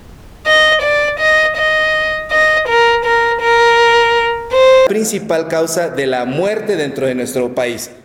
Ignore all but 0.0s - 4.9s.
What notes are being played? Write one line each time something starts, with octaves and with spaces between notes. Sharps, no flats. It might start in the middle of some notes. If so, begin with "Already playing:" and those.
D#5
D5
D#5
D#5
D#5
A#4
A#4
A#4
C5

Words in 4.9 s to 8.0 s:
principal causa de la muerte dentro de nuestro país.